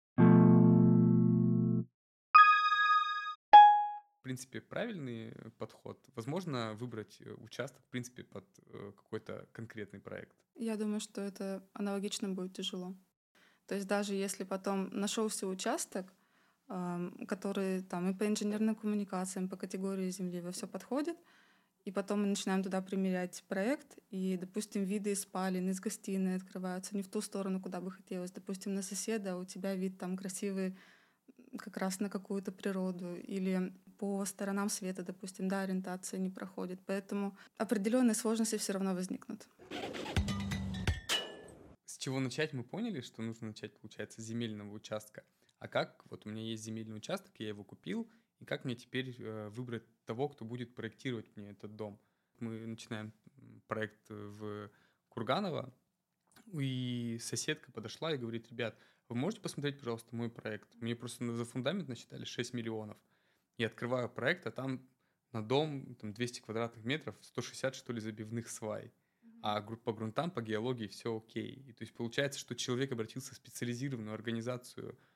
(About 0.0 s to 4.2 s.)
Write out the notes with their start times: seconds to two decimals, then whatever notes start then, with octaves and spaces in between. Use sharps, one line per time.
0.18 B2 F3 A3
2.35 D#6 G#6
3.53 G#5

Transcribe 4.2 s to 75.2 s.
принципе, правильный подход? Возможно выбрать э, участок, в принципе, под э, какой-то конкретный проект? Я думаю, что это аналогично будет тяжело. То есть даже если потом нашелся участок, который там и по инженерным коммуникациям, по категории земли во все подходит, и потом мы начинаем туда примерять проект, и, допустим, виды из спален, из гостиной открываются не в ту сторону, куда бы хотелось. Допустим, на соседа у тебя вид там красивый как раз на какую-то природу или по сторонам света, допустим, да, ориентация не проходит. Поэтому определенные сложности все равно возникнут. С чего начать мы поняли, что нужно начать, получается, с земельного участка. А как? Вот у меня есть земельный участок, я его купил, и как мне теперь э, выбрать того, кто будет проектировать мне этот дом? Мы начинаем проект в Курганово, и соседка подошла и говорит, ребят, вы можете посмотреть, пожалуйста, мой проект? Мне просто за фундамент насчитали 6 миллионов. Я открываю проект, а там на дом там 200 квадратных метров, 160, что ли, забивных свай. А по грунтам, по геологии все окей. И, то есть получается, что человек обратился в специализированную организацию